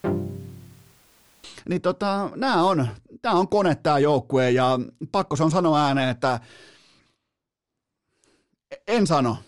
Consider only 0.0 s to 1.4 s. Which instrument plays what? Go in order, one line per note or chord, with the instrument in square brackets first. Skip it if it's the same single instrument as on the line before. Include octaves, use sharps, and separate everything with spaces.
[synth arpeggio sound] A1 G2 C3 F3 G3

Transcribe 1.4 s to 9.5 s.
niin tota, nämä on, tämä on kone tämä joukkue ja pakko se on sanoa ääneen, että en sano.